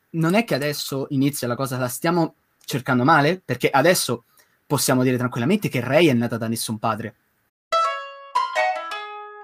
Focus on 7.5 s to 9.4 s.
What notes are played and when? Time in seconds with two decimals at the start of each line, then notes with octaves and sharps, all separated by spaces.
7.72 E5
7.84 C#5
8.35 B5 C6 F6
8.55 D#5 F#5 A5 C#6
8.75 E4
8.91 G#4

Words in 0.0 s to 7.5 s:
Non è che adesso inizia la cosa, la stiamo cercando male? Perché adesso possiamo dire tranquillamente che Rey è nata da nessun padre.